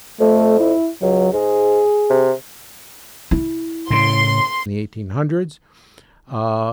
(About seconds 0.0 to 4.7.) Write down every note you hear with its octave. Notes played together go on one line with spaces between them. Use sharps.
F2 A3
E4
C#2 F#3
G#2 G#4
C3
E4
A2 C#3 C6